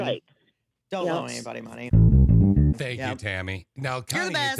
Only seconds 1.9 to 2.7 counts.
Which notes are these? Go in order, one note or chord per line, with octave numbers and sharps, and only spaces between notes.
A1
C2
A1
G2
D2